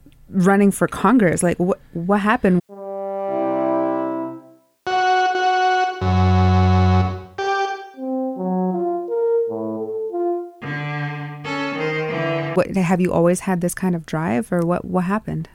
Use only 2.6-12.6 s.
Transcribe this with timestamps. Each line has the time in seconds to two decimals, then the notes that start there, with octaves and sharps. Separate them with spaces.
2.70 G3
3.28 C3 E4
4.87 F#4
5.35 F#4
6.01 F#2
7.38 G4
7.97 C4
8.37 F#3
8.72 F4
9.08 A#4
9.49 A2
9.80 A4
10.11 F4
10.61 D3
11.44 C#4 A4
11.75 D#3 C5
12.08 D3 E3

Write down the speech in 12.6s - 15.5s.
What have you always had this kind of drive, or what what happened?